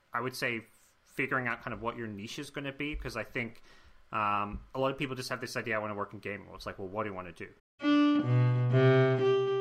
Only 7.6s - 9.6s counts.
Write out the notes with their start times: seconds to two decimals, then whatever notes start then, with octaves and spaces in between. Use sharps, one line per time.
7.81 D4
8.22 B2
8.71 C3
9.21 G4